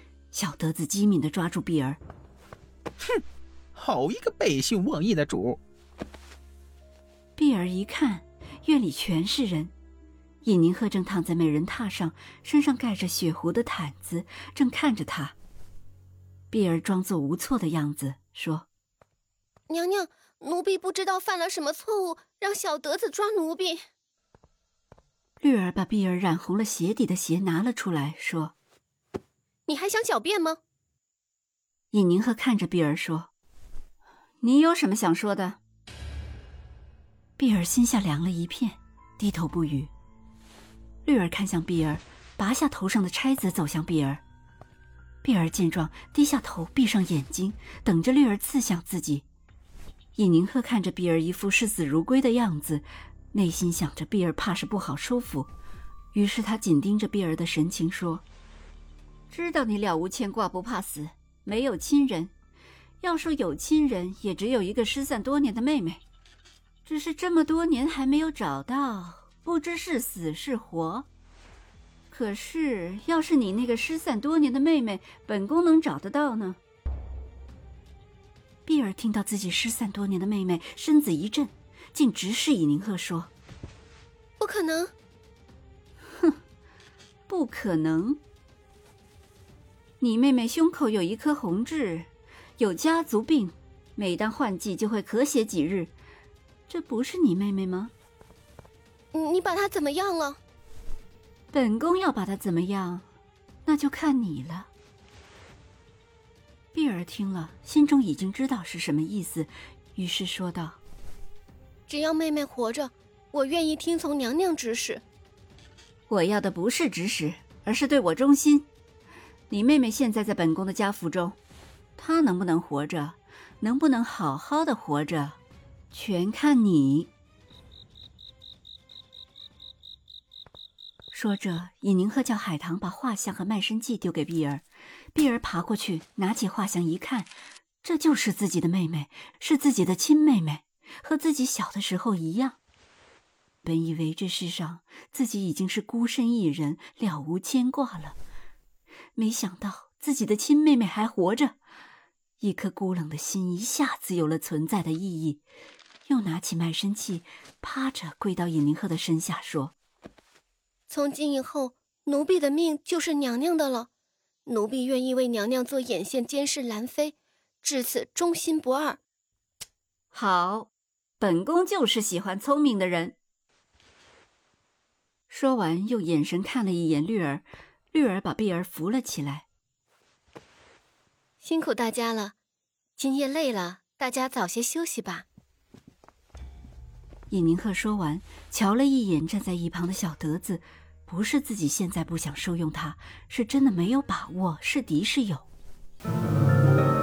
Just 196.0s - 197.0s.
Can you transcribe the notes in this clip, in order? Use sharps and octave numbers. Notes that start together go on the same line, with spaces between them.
A#2 E3 A3
G#1
C#3 C4 E4
F6 A6
D#4 G4 G5
A3 C#5 D#5 E6 A#6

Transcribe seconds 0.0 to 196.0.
小德子机敏地抓住碧儿，哼，好一个背信忘义的主！碧儿一看，院里全是人，尹宁鹤正躺在美人榻上，身上盖着血狐的毯子，正看着他。碧儿装作无措的样子说：“娘娘，奴婢不知道犯了什么错误，让小德子抓奴婢。”绿儿把碧儿染红了鞋底的鞋拿了出来，说：“你还想狡辩吗？”尹宁鹤看着碧儿说：“你有什么想说的？”碧儿心下凉了一片，低头不语。绿儿看向碧儿，拔下头上的钗子，走向碧儿。碧儿见状，低下头，闭上眼睛，等着绿儿刺向自己。尹宁鹤看着碧儿一副视死如归的样子。内心想着碧儿怕是不好收服，于是他紧盯着碧儿的神情说：“知道你了无牵挂，不怕死，没有亲人。要说有亲人，也只有一个失散多年的妹妹，只是这么多年还没有找到，不知是死是活。可是要是你那个失散多年的妹妹，本宫能找得到呢？”碧儿听到自己失散多年的妹妹，身子一震。竟直视尹宁鹤说：“不可能！哼，不可能！你妹妹胸口有一颗红痣，有家族病，每当换季就会咳血几日。这不是你妹妹吗？你把她怎么样了？本宫要把她怎么样，那就看你了。”碧儿听了，心中已经知道是什么意思，于是说道。只要妹妹活着，我愿意听从娘娘指使。我要的不是指使，而是对我忠心。你妹妹现在在本宫的家府中，她能不能活着，能不能好好的活着，全看你。说着，尹宁鹤叫海棠把画像和卖身契丢给碧儿。碧儿爬过去，拿起画像一看，这就是自己的妹妹，是自己的亲妹妹，和自己小的时候一样。本以为这世上自己已经是孤身一人，了无牵挂了，没想到自己的亲妹妹还活着，一颗孤冷的心一下子有了存在的意义。又拿起卖身契，趴着跪到尹宁鹤的身下，说。从今以后，奴婢的命就是娘娘的了。奴婢愿意为娘娘做眼线监视兰妃，至此忠心不二。好，本宫就是喜欢聪明的人。说完，又眼神看了一眼绿儿，绿儿把碧儿扶了起来。辛苦大家了，今夜累了，大家早些休息吧。尹宁鹤说完，瞧了一眼站在一旁的小德子，不是自己现在不想收用他，是真的没有把握，是敌是友。